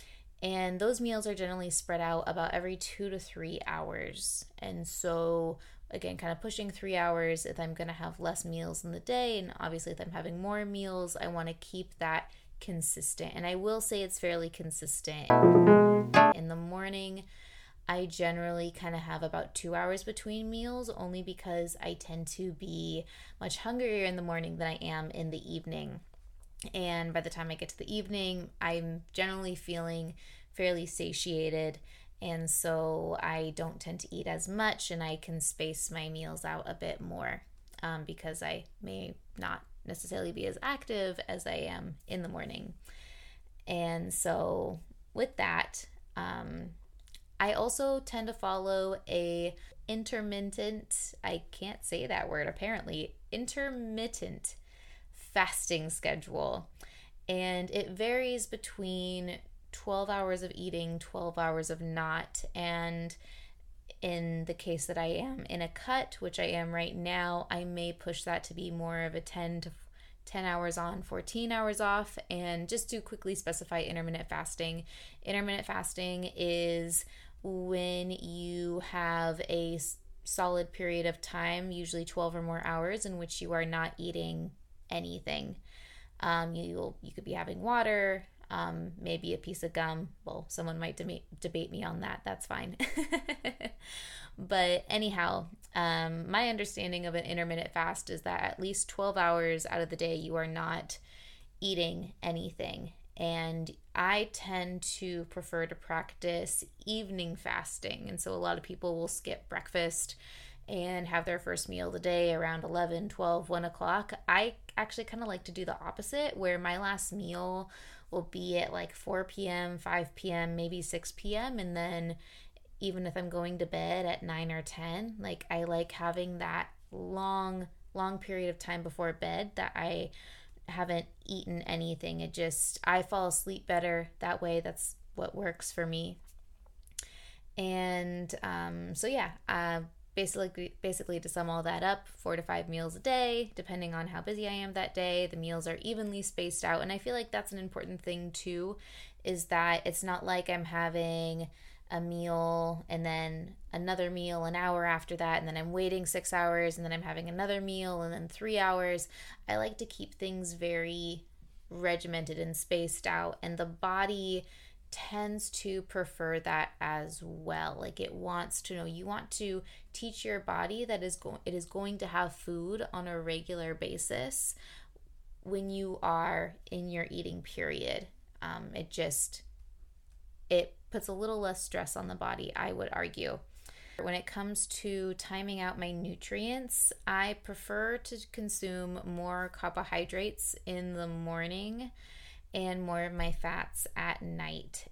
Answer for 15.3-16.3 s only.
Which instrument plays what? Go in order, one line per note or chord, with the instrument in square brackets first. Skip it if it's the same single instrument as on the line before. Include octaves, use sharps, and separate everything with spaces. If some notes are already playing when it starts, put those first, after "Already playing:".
Already playing: [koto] B2 A3 E4
[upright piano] F3
F3
G#3
[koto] A3 D4 G#4